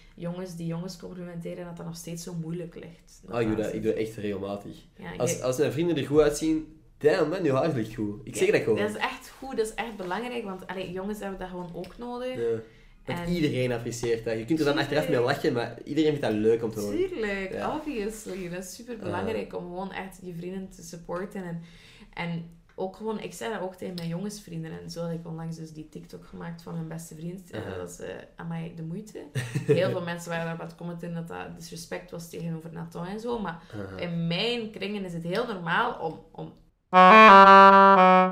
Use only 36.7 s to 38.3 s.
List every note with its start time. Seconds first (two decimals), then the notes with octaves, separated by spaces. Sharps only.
36.94 F#3
37.11 A3
37.28 G3
37.45 G3
37.71 G3
37.96 F#3